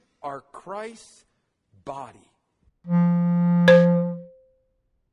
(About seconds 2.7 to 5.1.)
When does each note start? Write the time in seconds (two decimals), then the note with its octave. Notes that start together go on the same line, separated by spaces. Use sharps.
2.87 F3
3.68 C5